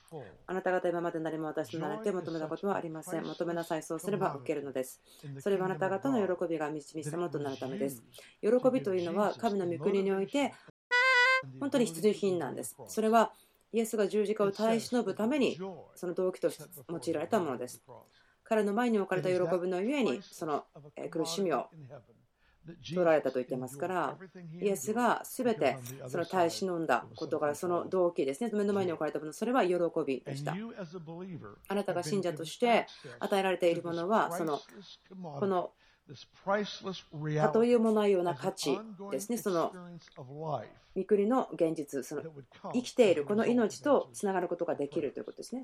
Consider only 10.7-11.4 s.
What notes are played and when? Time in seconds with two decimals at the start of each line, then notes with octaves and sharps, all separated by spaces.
10.92 B4
11.02 C5
11.14 B4
11.25 C5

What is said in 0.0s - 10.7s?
あなた方今まで何も私の名にて求めたことはありません。求めなさい、そうすれば受けるのです。それはあなた方の喜びが導き様となるためです。喜びというのは、神の御国において、